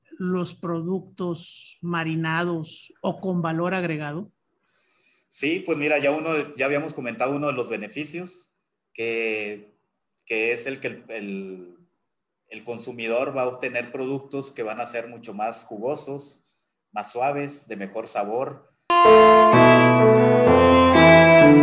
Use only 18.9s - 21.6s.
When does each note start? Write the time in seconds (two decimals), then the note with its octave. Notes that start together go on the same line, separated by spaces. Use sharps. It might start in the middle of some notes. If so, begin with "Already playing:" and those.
Already playing: F4
19.05 A3
19.53 B2 E4
20.00 A3
20.16 B3
20.47 F2 C4
20.94 E3 E4
21.41 D3